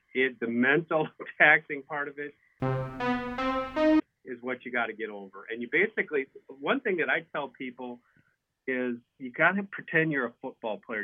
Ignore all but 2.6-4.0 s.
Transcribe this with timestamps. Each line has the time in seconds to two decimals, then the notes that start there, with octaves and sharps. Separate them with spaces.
2.62 C3
3.00 B3
3.38 C4
3.76 D#4